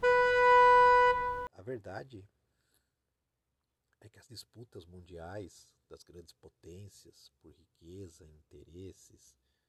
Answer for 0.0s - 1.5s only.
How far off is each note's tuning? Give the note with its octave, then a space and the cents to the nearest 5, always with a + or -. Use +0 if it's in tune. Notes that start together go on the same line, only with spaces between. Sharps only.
B4 +0 B5 +0